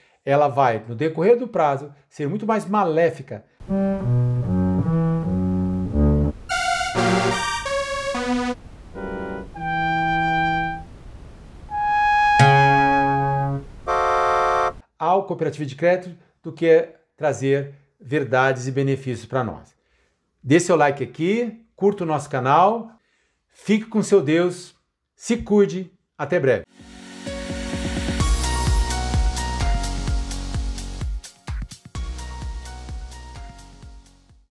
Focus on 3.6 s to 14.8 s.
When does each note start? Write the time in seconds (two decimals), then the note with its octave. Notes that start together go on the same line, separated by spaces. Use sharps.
3.70 G3
4.05 B2
4.46 F#2
4.83 E3
5.28 F#2
5.91 D2
6.49 F5 F#5 F6
6.95 A#2 F#3 G4 F5
7.31 A#5 D6 G6
7.65 C#5
8.14 B3
8.94 F#2 A2 G3 F4 A#4 B4
9.57 E3 G5
11.71 G#5
12.39 C#3
13.87 F#4 A4 C5 D#5 F5 D6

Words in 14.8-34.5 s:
ao cooperativo de crédito do que trazer verdades e benefícios para nós. Dê seu like aqui, curta o nosso canal, fique com seu Deus, se cuide, até breve.